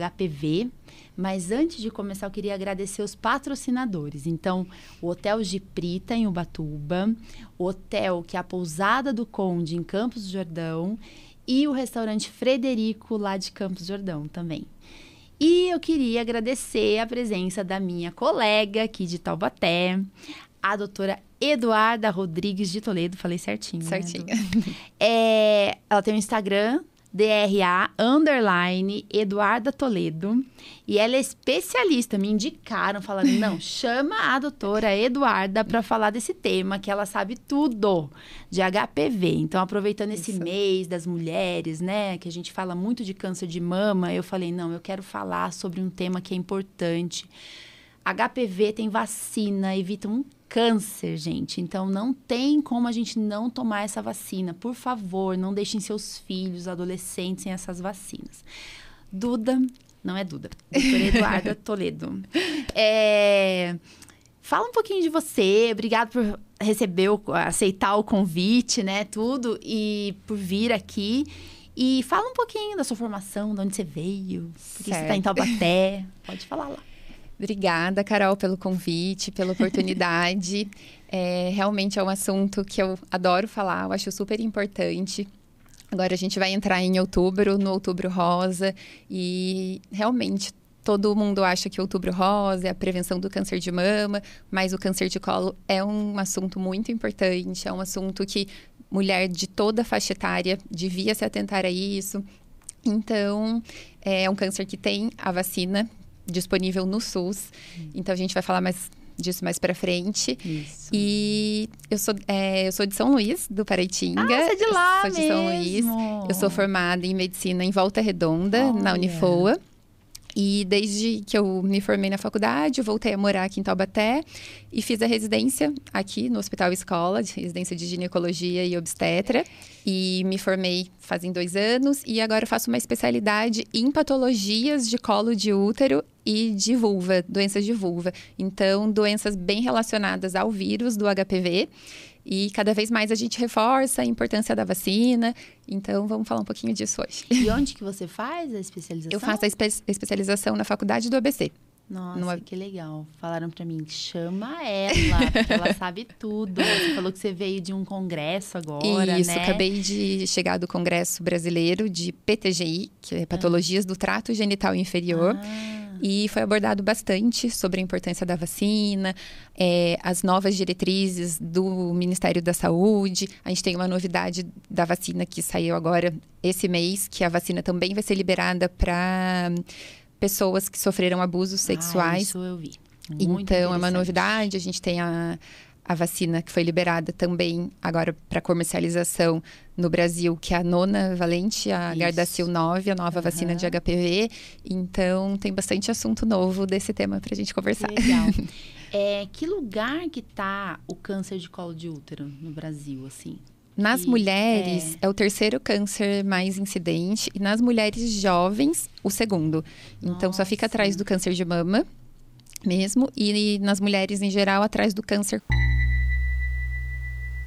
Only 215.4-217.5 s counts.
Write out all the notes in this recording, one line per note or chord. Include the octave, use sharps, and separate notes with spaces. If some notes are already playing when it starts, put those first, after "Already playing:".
B1 B6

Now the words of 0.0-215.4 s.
HPV, mas antes de começar eu queria agradecer os patrocinadores. Então, o Hotel Giprita em Ubatuba, o hotel que é a Pousada do Conde em Campos do Jordão e o restaurante Frederico lá de Campos do Jordão também. E eu queria agradecer a presença da minha colega aqui de Taubaté, a doutora Eduarda Rodrigues de Toledo, falei certinho. Né, certinho. Né, é, ela tem um Instagram, DRA underline Eduarda Toledo. E ela é especialista, me indicaram, falando: não, chama a doutora Eduarda para falar desse tema, que ela sabe tudo de HPV. Então, aproveitando esse Isso. mês das mulheres, né, que a gente fala muito de câncer de mama, eu falei: não, eu quero falar sobre um tema que é importante. HPV tem vacina, evita um câncer, gente. Então não tem como a gente não tomar essa vacina. Por favor, não deixem seus filhos, adolescentes sem essas vacinas. Duda, não é Duda, doutora Eduarda Toledo. É, fala um pouquinho de você. Obrigado por receber, aceitar o convite, né? Tudo e por vir aqui. E fala um pouquinho da sua formação, de onde você veio, porque você está em Taubaté. Pode falar lá. Obrigada, Carol, pelo convite, pela oportunidade. é, realmente é um assunto que eu adoro falar, eu acho super importante. Agora a gente vai entrar em outubro, no Outubro Rosa, e realmente todo mundo acha que Outubro Rosa é a prevenção do câncer de mama, mas o câncer de colo é um assunto muito importante, é um assunto que mulher de toda faixa etária devia se atentar a isso. Então, é um câncer que tem a vacina disponível no SUS. Hum. Então a gente vai falar mais disso mais para frente. Isso. E eu sou, é, eu sou de São Luís, do Paraitinga. Ah, você é de lá eu Sou de São Luís. Eu sou formada em medicina em Volta Redonda, Olha. na Unifoa. E desde que eu me formei na faculdade, voltei a morar aqui em Taubaté e fiz a residência aqui no Hospital Escola, de residência de ginecologia e obstetra. E me formei fazem dois anos e agora faço uma especialidade em patologias de colo de útero e de vulva, doenças de vulva. Então, doenças bem relacionadas ao vírus do HPV. E cada vez mais a gente reforça a importância da vacina. Então, vamos falar um pouquinho disso hoje. E onde que você faz a especialização? Eu faço a espe especialização na faculdade do ABC. Nossa, que legal. Falaram para mim, chama ela, porque ela sabe tudo. Você falou que você veio de um congresso agora, Isso, né? acabei de chegar do Congresso Brasileiro de PTGI, que é Patologias ah. do Trato Genital Inferior. Ah. E foi abordado bastante sobre a importância da vacina, é, as novas diretrizes do Ministério da Saúde. A gente tem uma novidade da vacina que saiu agora esse mês, que a vacina também vai ser liberada para pessoas que sofreram abusos ah, sexuais. Ah, isso eu vi. Muito então, é uma novidade. A gente tem a, a vacina que foi liberada também agora para comercialização no Brasil, que é a nona valente, a Isso. Gardasil 9, a nova uhum. vacina de HPV. Então, tem bastante assunto novo desse tema para a gente conversar. Legal. é, que lugar que está o câncer de colo de útero no Brasil, assim? Nas e, mulheres, é... é... o terceiro câncer mais incidente. E nas mulheres jovens, o segundo. Nossa. Então, só fica atrás do câncer de mama mesmo, e nas mulheres em geral atrás do câncer